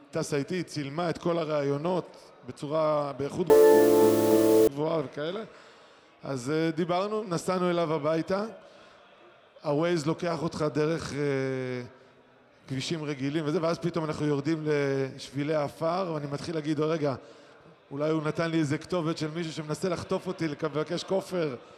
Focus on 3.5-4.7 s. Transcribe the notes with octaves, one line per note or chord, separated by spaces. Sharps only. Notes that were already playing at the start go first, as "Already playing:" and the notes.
Already playing: F3 D4 F4 A4
A2
A2
A2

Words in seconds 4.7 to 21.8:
גבוהה וכאלה. אז אה, דיברנו, נסענו אליו הביתה, הווייז לוקח אותך דרך אה, כבישים רגילים וזה, ואז פתאום אנחנו יורדים לשבילי עפר, ואני מתחיל להגיד, "או, רגע, אולי הוא נתן לי איזה כתובת של מישהו שמנסה לחטוף אותי, לבקש כופר,